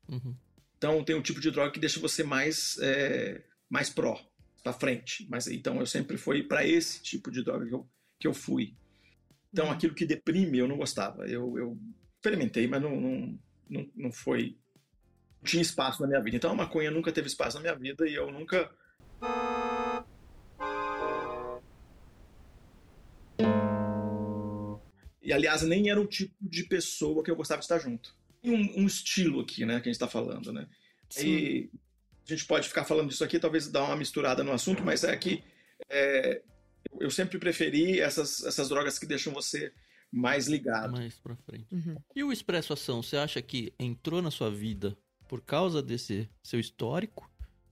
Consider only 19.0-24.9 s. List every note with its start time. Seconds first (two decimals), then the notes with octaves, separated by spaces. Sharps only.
19.22 A#3 B3 A4 D#6
20.60 D4 G#4 C5 C6 D6 D#6
20.99 B2 D#3
23.39 G#2 A3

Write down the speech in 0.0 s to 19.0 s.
Uhum. Então tem um tipo de droga que deixa você mais é, mais pró, para frente. Mas então eu sempre fui para esse tipo de droga que eu, que eu fui. Então uhum. aquilo que deprime eu não gostava. Eu, eu experimentei, mas não, não, não, não foi não tinha espaço na minha vida. Então a maconha nunca teve espaço na minha vida e eu nunca